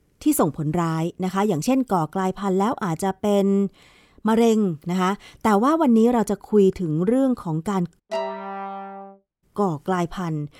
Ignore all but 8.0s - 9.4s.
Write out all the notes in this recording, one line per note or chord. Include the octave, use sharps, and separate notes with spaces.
G3 E5 A#5 B5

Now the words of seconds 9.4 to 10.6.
ก่อกลายพันธุ์